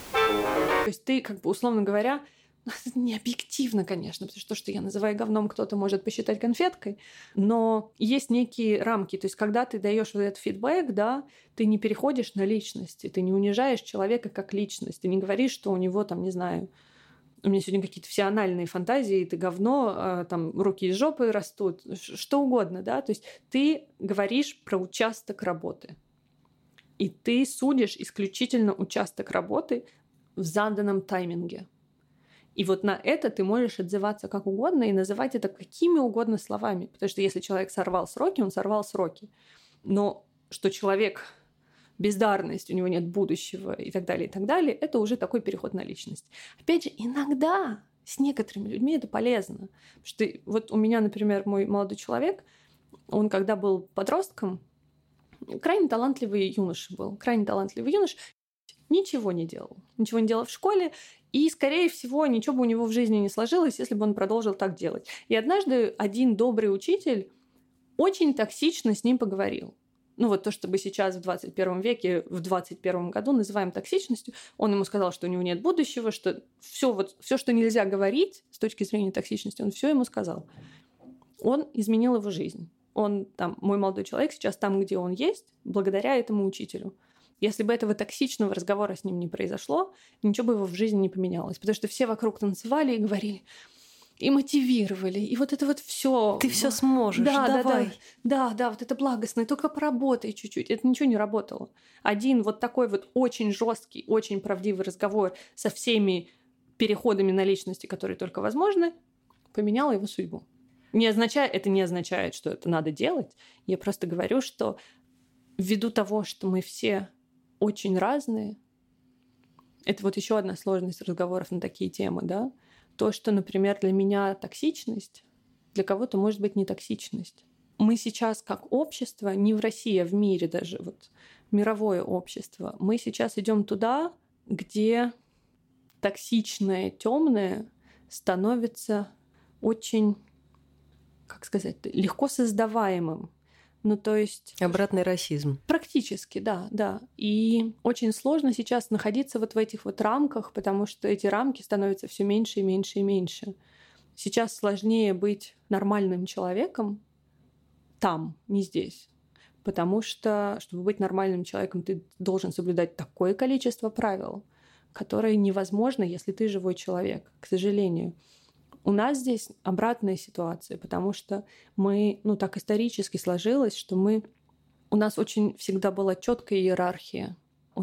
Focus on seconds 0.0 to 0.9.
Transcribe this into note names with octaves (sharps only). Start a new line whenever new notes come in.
G4 A4 C5
G#2
G#2 C3
D3 D#3 F#3
D4 D#4 F#4 A#4 C5 C#5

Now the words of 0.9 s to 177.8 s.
есть ты, как бы, условно говоря, это не объективно, конечно, потому что то, что я называю говном, кто-то может посчитать конфеткой, но есть некие рамки. То есть, когда ты даешь вот этот фидбэк, да, ты не переходишь на личности, ты не унижаешь человека как личность, ты не говоришь, что у него там, не знаю, у меня сегодня какие-то все анальные фантазии, ты говно, а, там руки из жопы растут, что угодно, да, то есть ты говоришь про участок работы и ты судишь исключительно участок работы в заданном тайминге. И вот на это ты можешь отзываться как угодно и называть это какими угодно словами. Потому что если человек сорвал сроки, он сорвал сроки. Но что человек бездарность, у него нет будущего и так далее, и так далее, это уже такой переход на личность. Опять же, иногда с некоторыми людьми это полезно. Потому что вот у меня, например, мой молодой человек, он когда был подростком, крайне талантливый юноша был. Крайне талантливый юноша ничего не делал. Ничего не делал в школе, и, скорее всего, ничего бы у него в жизни не сложилось, если бы он продолжил так делать. И однажды один добрый учитель очень токсично с ним поговорил. Ну вот то, что мы сейчас в 21 веке, в 21 году называем токсичностью, он ему сказал, что у него нет будущего, что все, вот, все, что нельзя говорить с точки зрения токсичности, он все ему сказал. Он изменил его жизнь он там, мой молодой человек сейчас там, где он есть, благодаря этому учителю. Если бы этого токсичного разговора с ним не произошло, ничего бы его в жизни не поменялось. Потому что все вокруг танцевали и говорили, и мотивировали, и вот это вот все. Ты все сможешь, да, давай. Да, да, да, да, вот это благостное, только поработай чуть-чуть. Это ничего не работало. Один вот такой вот очень жесткий, очень правдивый разговор со всеми переходами на личности, которые только возможны, поменял его судьбу не означает, это не означает, что это надо делать. Я просто говорю, что ввиду того, что мы все очень разные, это вот еще одна сложность разговоров на такие темы, да, то, что, например, для меня токсичность, для кого-то может быть не токсичность. Мы сейчас как общество, не в России, а в мире даже, вот мировое общество, мы сейчас идем туда, где токсичное, темное становится очень, как сказать, легко создаваемым. Ну, то есть... Обратный расизм. Практически, да, да. И очень сложно сейчас находиться вот в этих вот рамках, потому что эти рамки становятся все меньше и меньше и меньше. Сейчас сложнее быть нормальным человеком там, не здесь. Потому что, чтобы быть нормальным человеком, ты должен соблюдать такое количество правил, которое невозможно, если ты живой человек, к сожалению. У нас здесь обратная ситуация, потому что мы, ну так исторически сложилось, что мы, у нас очень всегда была четкая иерархия. У